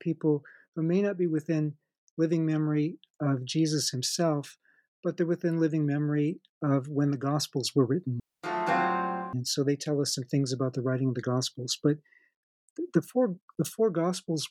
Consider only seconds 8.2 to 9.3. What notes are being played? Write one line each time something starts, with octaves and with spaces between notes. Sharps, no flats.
F3 F#3 A3
A2 F#3 G3 C4 F4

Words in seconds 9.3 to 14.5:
And so they tell us some things about the writing of the Gospels. But the four, the four Gospels